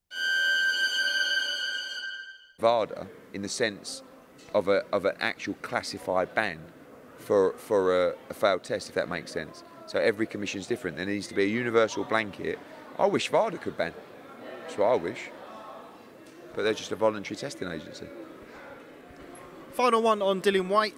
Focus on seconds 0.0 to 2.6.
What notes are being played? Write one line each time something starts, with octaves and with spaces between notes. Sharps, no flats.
F#6 G6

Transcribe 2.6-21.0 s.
VADA in the sense of a of an actual classified ban for for a, a failed test, if that makes sense. So every commission is different. There needs to be a universal blanket. I wish VADA could ban. That's what I wish. But they're just a voluntary testing agency. Final one on Dillian Whyte.